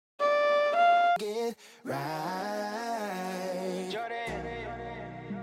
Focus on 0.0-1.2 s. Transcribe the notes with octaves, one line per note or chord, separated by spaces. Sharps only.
D5
F5